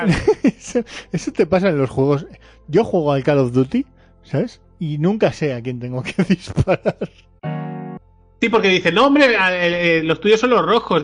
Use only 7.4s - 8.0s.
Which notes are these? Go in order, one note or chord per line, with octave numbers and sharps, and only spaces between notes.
D#3 F#3 A#3 C#4 F#4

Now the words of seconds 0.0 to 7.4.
eso, eso te pasa en los juegos. Yo juego al Call of Duty, ¿sabes? Y nunca sé a quién tengo que disparar.